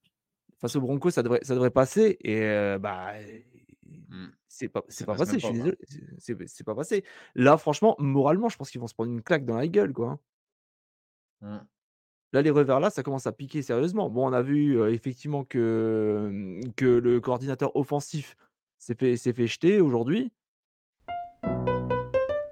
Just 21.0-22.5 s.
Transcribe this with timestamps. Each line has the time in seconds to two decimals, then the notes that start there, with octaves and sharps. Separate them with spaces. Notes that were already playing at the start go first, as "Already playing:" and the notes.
21.08 F5
21.43 B1 B2 B3 E5
21.67 B4
21.90 B4
22.14 C5
22.29 D5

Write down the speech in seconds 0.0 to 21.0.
Face aux Broncos, ça devrait, ça devrait passer. Et euh, bah, Mm. c'est pas, c'est Ça pas passe passé, je suis pas, désolé. c'est- C'est c'est pas passé. Là, franchement, moralement, je pense qu'ils vont se prendre une claque dans la gueule, quoi. Mm. Là, les revers là, ça commence à piquer sérieusement. Bon, on a vu euh, effectivement que, que le coordinateur offensif s'est fait, s'est fait jeter aujourd'hui.